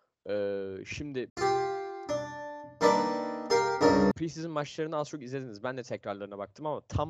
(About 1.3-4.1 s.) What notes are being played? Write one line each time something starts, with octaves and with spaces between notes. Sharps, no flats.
F4 G4
D4
D#3 A#3 D4 E4 B4 D5
G4 A#4 F5
C#2 G2 A#4 C#5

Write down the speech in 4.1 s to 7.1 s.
preseason maçlarını az çok izlediniz. Ben de tekrarlarına baktım ama tam